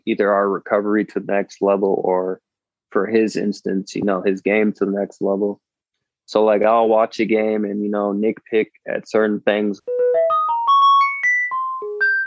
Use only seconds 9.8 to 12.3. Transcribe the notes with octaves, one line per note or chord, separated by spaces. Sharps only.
B4
B4
E5
D#6
A#5
C#6
C#6
C#7
B6
C6
G#4
G6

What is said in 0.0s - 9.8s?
either our recovery to the next level or for his instance, you know, his game to the next level. So like I'll watch a game and, you know, nitpick at certain things